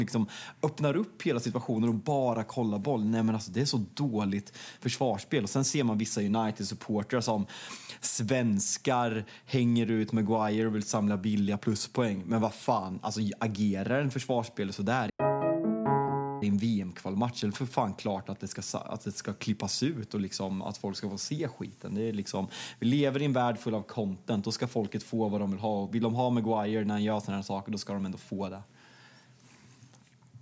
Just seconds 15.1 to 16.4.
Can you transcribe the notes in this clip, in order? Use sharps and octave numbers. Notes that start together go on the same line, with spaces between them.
C#3 D#5
E3 D#5
A3
C#3
C#3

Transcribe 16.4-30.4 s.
i en VM-kvalmatch, eller för fan klart att det, ska, att det ska klippas ut och liksom att folk ska få se skiten. Det är liksom, vi lever i en värld full av content, då ska folket få vad de vill ha. Och Vill de ha Maguire när han gör sådana här saker, då ska de ändå få det.